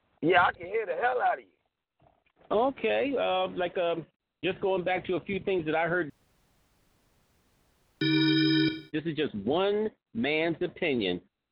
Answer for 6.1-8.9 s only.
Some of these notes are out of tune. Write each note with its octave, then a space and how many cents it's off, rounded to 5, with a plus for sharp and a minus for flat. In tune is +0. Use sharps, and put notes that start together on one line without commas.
D3 +0 D#4 +30 G4 +0